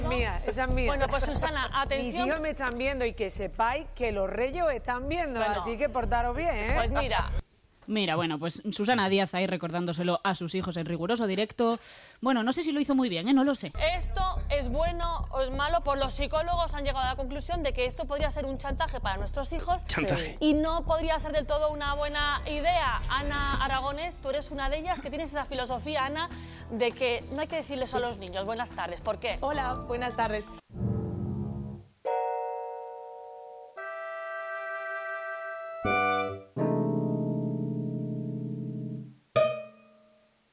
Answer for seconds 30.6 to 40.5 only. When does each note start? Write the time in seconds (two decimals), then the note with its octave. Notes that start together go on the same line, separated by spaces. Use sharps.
30.75 F1 D2 G2 A#2
31.17 C#2
32.05 A#4 C5 D5 F#5 A#5
33.77 G4 E5
35.85 G2 F#5 D6
36.56 C3 E3 G#3 A3 D4 D#4
39.36 D#5